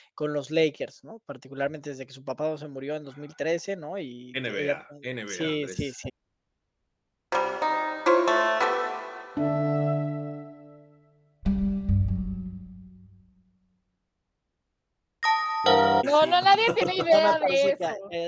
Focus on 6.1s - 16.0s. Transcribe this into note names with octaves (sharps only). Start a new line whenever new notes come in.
C3 G3
D#4
E4 F4 C5 C#5
A3
B3 G4 A4
D3 D4 E5
G3
G2
F#3
A5 D#6 A#6
G2 E3 A#4 C5 F5 F#5